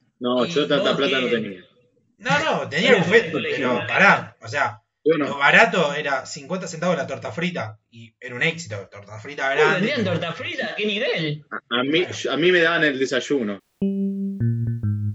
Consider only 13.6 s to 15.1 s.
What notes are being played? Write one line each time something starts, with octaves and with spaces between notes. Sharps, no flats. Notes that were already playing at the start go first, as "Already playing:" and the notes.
G3
A#2
A#2
G#2